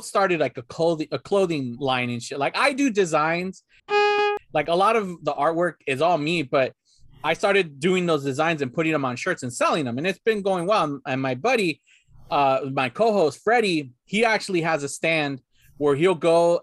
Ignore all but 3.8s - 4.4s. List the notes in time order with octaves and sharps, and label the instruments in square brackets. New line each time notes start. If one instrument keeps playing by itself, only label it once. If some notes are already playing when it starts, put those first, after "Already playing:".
[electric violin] G#4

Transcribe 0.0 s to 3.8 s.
started like a clothing a clothing line and shit. Like I do designs.